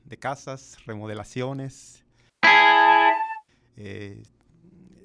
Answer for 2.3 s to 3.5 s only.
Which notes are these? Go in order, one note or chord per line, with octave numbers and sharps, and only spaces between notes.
E4 G#4 A5